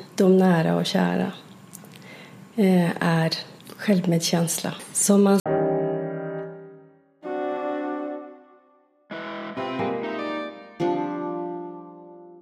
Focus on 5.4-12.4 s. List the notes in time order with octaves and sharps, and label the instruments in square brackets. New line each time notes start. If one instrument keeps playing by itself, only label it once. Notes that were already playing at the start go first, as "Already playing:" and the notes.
[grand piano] D#3 E3 G3 C#4
[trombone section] C4 D4 [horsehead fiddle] F#4
[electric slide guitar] G#3 E4 B4
[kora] C3 F4 [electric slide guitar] C4 G5 [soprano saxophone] B4
[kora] G3 G#3 A#3
[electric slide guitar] D#4 [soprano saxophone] E5
[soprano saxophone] D5
[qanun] F3 G3 C4 D4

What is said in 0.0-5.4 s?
de nära och kära eh, är självmedkänsla. Så man